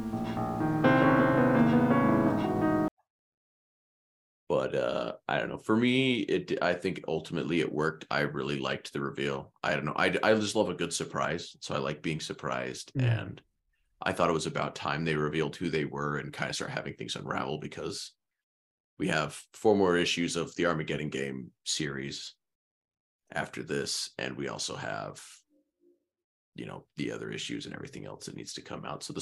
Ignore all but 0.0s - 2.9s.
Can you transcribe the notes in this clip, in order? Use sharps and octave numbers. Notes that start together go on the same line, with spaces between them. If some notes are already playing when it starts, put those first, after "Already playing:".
Already playing: A2 A#3
A#1
A#1
D#3
C2 C4
C#4
C2
C4
C2
B3
G#1 A#3
B3
G#1
C#4
G#2
E4
A1 D#4
F#4
A1
D#4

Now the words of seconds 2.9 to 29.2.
But uh I don't know. For me, it I think ultimately it worked. I really liked the reveal. I don't know. I I just love a good surprise. So I like being surprised Mhm. and I thought it was about time they revealed who they were and kind of start having things unravel because we have four more issues of the Armageddon game series after this and we also have you know the other issues and everything else that needs to come out so the